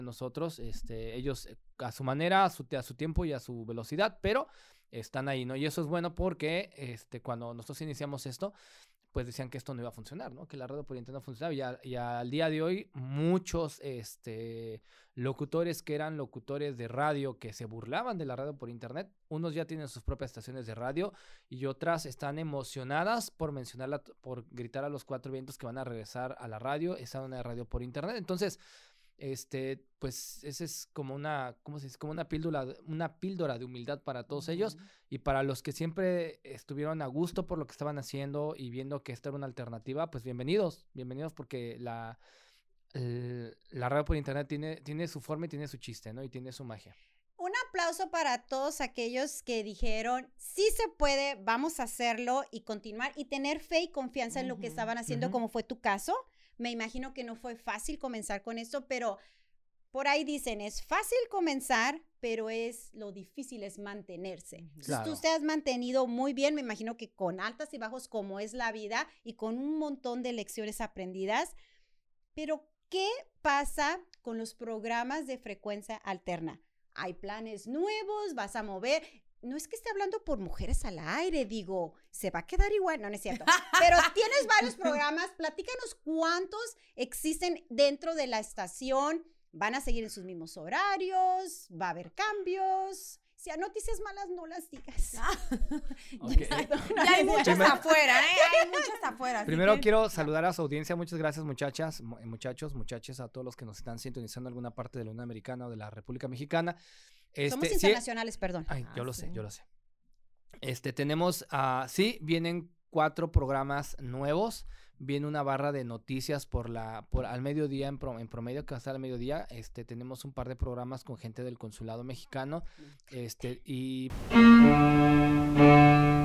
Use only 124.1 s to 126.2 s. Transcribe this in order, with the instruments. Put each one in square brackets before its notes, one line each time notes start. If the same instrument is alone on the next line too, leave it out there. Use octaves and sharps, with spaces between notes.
[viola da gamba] A#3
D3
D3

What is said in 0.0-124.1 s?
nosotros, este, ellos eh, a su manera, a su, a su tiempo y a su velocidad, pero están ahí, ¿no? Y eso es bueno porque, este, cuando nosotros iniciamos esto, pues decían que esto no iba a funcionar, ¿no? Que la radio por internet no funcionaba y, y al día de hoy muchos, este, locutores que eran locutores de radio que se burlaban de la radio por internet, unos ya tienen sus propias estaciones de radio y otras están emocionadas por mencionarla, por gritar a los cuatro vientos que van a regresar a la radio, esa una radio por internet. Entonces, este, pues ese es como una, ¿cómo se dice? Como una píldora, de- una píldora de humildad para todos ellos y para los que siempre estuvieron a gusto por lo que estaban haciendo y viendo que esta era una alternativa, pues bienvenidos, bienvenidos porque la, el- la radio por internet tiene, tiene su forma y tiene su chiste, ¿no? Y tiene su magia. Un aplauso para todos aquellos que dijeron, sí se puede, vamos a hacerlo y continuar y tener fe y confianza en lo que estaban haciendo, como fue tu caso. Me imagino que no fue fácil comenzar con esto, pero por ahí dicen, es fácil comenzar, pero es lo difícil es mantenerse. Claro. Tú te has mantenido muy bien, me imagino que con altas y bajos como es la vida y con un montón de lecciones aprendidas. Pero, ¿qué pasa con los programas de frecuencia alterna? Hay planes nuevos, vas a mover. No es que esté hablando por mujeres al aire, digo, se va a quedar igual, no, no es cierto. Pero tienes varios programas, platícanos cuántos existen dentro de la estación, van a seguir en sus mismos horarios, va a haber cambios. Si a noticias malas no las digas. Ok. Ya hay muchas Primero- afuera, ¿eh? Hay muchas afuera. Primero que- quiero saludar a su audiencia. Muchas gracias, muchachas, mu- eh, muchachos, muchachas, a todos los que nos están sintonizando en alguna parte de la Unión Americana o de la República Mexicana. Somos Este, sí- internacionales, perdón. Ay, yo Ah, lo sé, sí. yo lo sé. Este, tenemos, ah, sí, vienen cuatro programas nuevos. Viene una barra de noticias por la, por al mediodía en, pro- en promedio, que va a estar al mediodía. Este, tenemos un par de programas con gente del consulado mexicano. Este, y